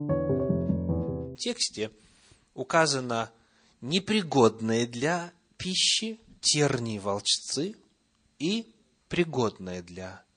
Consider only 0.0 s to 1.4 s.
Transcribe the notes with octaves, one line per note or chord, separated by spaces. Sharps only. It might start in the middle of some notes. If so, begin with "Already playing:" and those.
Already playing: D3
E2 C#5
C3
C#5
F1
F1
E2
C3